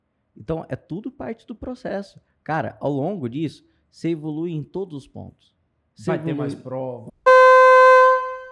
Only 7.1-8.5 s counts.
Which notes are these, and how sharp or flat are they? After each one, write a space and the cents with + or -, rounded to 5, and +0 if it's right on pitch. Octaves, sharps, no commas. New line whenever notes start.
C5 -30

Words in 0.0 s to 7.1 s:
Então, é tudo parte do processo. Cara, ao longo disso, você evolui em todos os pontos. Você vai evolui, ter mais prova.